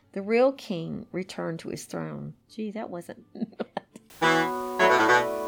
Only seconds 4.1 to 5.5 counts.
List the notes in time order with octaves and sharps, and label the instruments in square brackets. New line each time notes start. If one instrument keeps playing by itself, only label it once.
[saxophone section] E3 [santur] B3 F#4 C#5
[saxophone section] F#3 [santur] A3 E4 B4 D5
[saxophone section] B2
A2
B2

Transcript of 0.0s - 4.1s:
The real king returned to his throne. Gee, that wasn't.